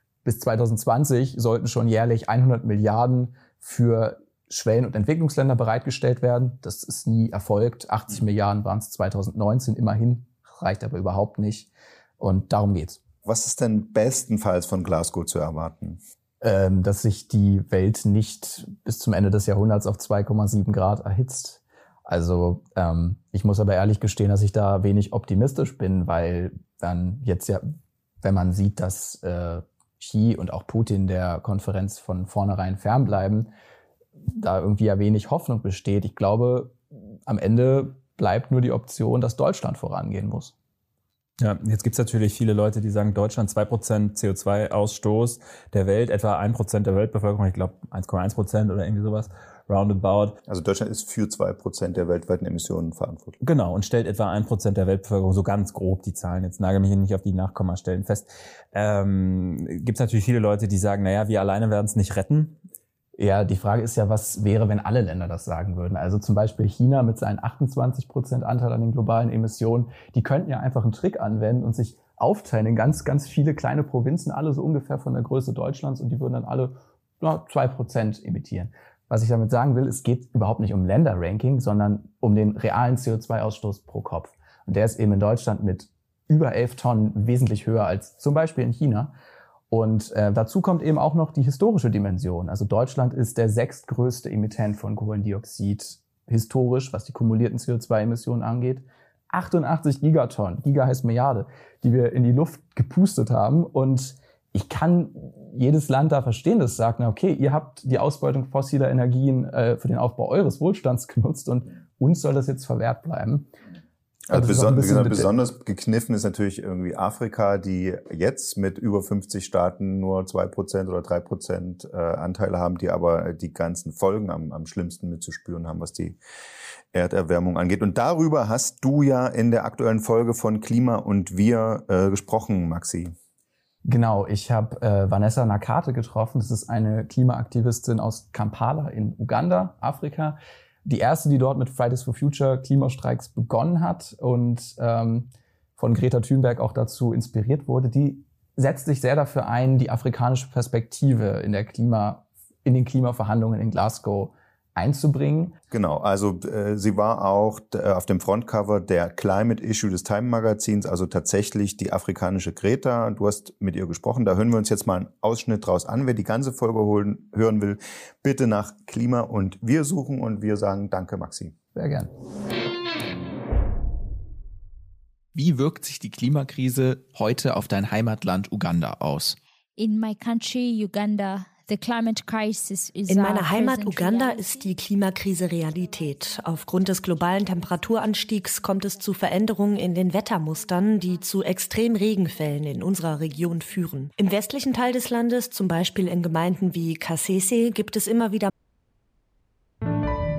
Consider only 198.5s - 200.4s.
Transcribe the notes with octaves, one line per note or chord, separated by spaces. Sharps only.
A2 E3 A3 D4
A#1 D5 B5
E1 D#3